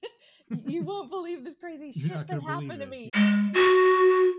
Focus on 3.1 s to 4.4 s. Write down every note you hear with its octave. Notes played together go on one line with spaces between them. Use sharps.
G#3
F#4